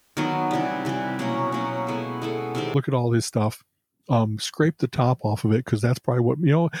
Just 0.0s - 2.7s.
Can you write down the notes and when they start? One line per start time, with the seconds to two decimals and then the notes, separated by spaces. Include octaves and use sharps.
0.17 D#3 F#3 B3
0.51 C3 E3 G3
0.85 C3 E3 G3
1.19 B2 F#3 A#3 C#4
1.52 B2 F#3 A#3 C#4
1.87 G#3 B3 E4 A4
2.22 G#3 B3 E4 A4
2.55 C3 D#3 G#3 C4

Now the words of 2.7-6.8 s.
Look at all his stuff. Um, scrape the top off of it because that's probably what you know.